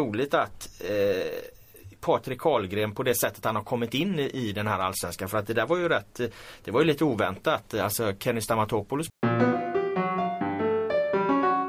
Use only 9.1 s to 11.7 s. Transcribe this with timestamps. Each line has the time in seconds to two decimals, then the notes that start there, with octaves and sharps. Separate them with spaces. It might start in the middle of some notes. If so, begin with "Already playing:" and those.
9.23 A#2
9.40 B3
9.52 F4
9.75 G4
9.96 F#3
10.18 F5
10.41 G2
10.59 A3
10.90 D5
11.13 G3
11.29 C#4
11.43 F#4